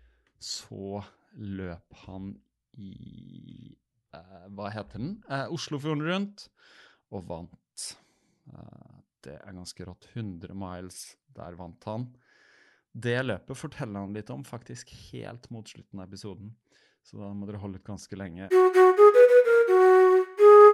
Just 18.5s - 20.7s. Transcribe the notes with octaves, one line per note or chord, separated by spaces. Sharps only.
F#4
F#4
G#4
B4
B4
A#4
F#4
G#4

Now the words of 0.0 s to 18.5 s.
så løp han i eh, Hva heter den? Eh, Oslofjorden rundt, og vant. Eh, det er ganske rått. 100 miles, der vant han. Det løpet forteller han litt om faktisk helt mot slutten av episoden, så da må dere holde ut ganske lenge.